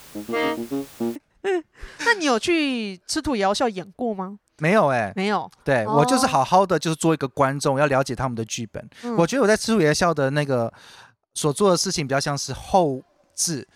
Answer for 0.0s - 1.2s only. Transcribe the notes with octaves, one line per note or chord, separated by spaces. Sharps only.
G#2
A#2
A#3 D#4
C#3
A#2
C#3
A#2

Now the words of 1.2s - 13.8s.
那你有去吃土也要笑演过吗？没有哎、欸，没有。对、哦、我就是好好的，就是做一个观众，要了解他们的剧本。嗯、我觉得我在吃土爷校的那个所做的事情，比较像是后置。